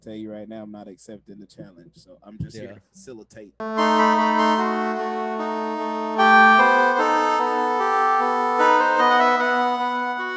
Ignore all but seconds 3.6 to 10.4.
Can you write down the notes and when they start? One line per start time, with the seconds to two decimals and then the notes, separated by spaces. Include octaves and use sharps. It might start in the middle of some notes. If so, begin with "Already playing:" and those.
Already playing: A3
3.77 D#4 C6
3.98 B5
4.18 A3 B5
4.39 C6
4.58 F#4
4.99 A3
5.39 D#4
5.78 A3
6.18 G4 G5
6.58 B3 C5
6.98 D#4 A4
7.39 B3
7.79 G4
8.20 B3
8.59 D#4 B4
8.79 C5
8.99 B3 D#5
9.10 F#5
9.19 E5
9.39 B3 F#5
9.79 B3
10.19 F#4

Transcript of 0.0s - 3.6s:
tell you right now, I'm not accepting the challenge. So I'm just here to facilitate